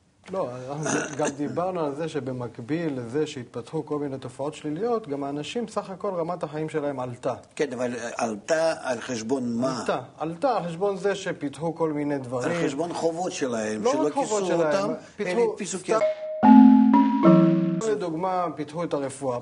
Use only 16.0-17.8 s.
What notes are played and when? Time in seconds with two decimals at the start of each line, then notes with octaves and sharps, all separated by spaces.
16.01 D#5
16.43 A3 A#3 C4
16.94 C#4
17.23 E3 F#3 E4